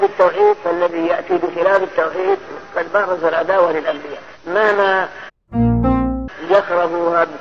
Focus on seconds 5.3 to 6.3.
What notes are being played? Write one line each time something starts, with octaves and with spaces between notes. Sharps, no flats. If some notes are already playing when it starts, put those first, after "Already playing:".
A#1 A#2 A#3
C4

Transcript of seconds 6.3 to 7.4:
يخربوها